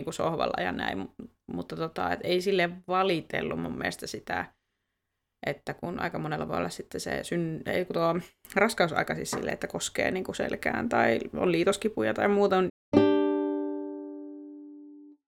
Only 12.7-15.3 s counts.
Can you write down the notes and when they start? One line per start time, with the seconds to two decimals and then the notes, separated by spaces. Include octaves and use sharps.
12.93 D4 G4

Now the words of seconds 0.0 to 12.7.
kuin sohvalla ja näin, mu- mutta tota, et ei sille valitellut mun mielestä sitä, että kun aika monella voi olla sitten se syn, ei, kun tuo raskausaika siis silleen, että koskee niin kuin selkään tai on liitoskipuja tai muuta,